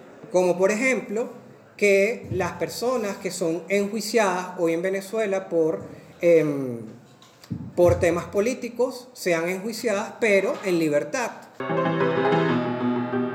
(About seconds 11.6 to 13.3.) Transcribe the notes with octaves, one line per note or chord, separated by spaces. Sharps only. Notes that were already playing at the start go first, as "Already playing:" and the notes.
Already playing: C3 C#5
E3
C5
E3
C3 B4
C3
G#4
E3
B2
B2
B2
B2
B2 G4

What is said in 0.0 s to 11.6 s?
como por ejemplo que las personas que son enjuiciadas hoy en Venezuela por, em, por temas políticos sean enjuiciadas, pero en libertad